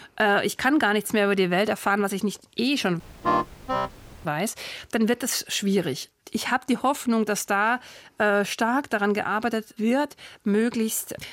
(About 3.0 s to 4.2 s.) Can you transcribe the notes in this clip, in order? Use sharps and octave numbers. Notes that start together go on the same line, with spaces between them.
G2 D#3 A#3 F4
C3 G3 C4